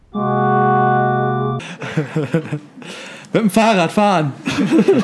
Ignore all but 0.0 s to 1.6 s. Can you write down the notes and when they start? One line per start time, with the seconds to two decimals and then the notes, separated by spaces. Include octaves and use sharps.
0.14 C3 G#3 A#3 F#4 D6